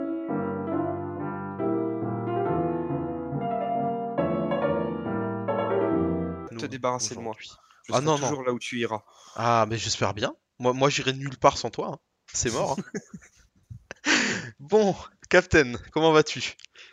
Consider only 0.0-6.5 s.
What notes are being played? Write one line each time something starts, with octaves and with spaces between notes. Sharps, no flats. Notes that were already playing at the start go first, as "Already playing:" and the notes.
Already playing: C#4 E4
G2 D3 G3 A#3
E4
G2 D3 G3 D4 F4
G2 D3 G3
A#2 G3 A#3 E4 G4
A#2 G3 A#3
F4
G4
E2 C#3 E3 F4 A4
E2 C#3 E3
C#3 G3 A#3
F5
E5
D5 F5
C#3 G3 A#3
E2 D3 F3 A3 C#5 E5
C#5
E2 D3 F3 A3 A#4 D5
A2 G3 A#3
A2 G3 A#3 A4 C#5
A4 C#5
G4 A#4
E4 G4
F2 E3 A#3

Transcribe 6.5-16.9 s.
pas de te débarrasser de moi. Je ah non, toujours là où tu iras. Ah, mais j'espère bien. Moi, moi j'irai nulle part sans toi. Hein. C'est mort. Hein. bon, Captain, comment vas-tu?